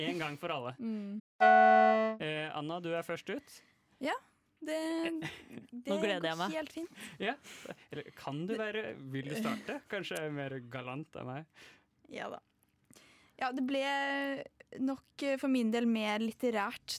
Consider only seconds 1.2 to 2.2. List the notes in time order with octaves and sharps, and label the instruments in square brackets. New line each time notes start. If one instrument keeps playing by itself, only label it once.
[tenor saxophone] A3 [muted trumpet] F#5